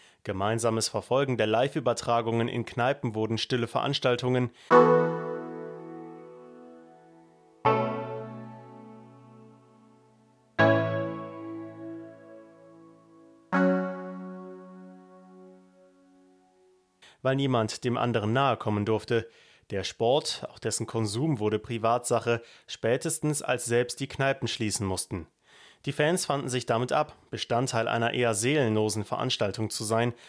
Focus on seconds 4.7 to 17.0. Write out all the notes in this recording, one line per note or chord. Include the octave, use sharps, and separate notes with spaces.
E3 B3 F#4 A4
B2 A3 C#4 A4
A2 E3 C#4 E4 C#5
F#3 C#4 F#4